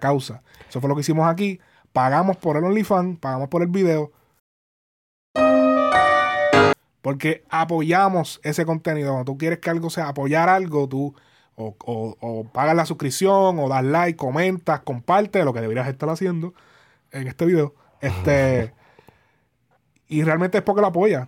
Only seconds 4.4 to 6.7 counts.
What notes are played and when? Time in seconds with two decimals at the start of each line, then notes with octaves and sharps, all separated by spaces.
5.36 C4 D#5 D#6
5.76 D5
5.92 F#5 A#6
6.53 G#1 G#4 F6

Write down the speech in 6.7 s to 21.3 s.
porque apoyamos ese contenido. Cuando tú quieres que algo sea apoyar algo, tú o, o- o pagas la suscripción, o das like, comentas, comparte lo que deberías estar haciendo en este video. Este. y realmente es porque lo apoya.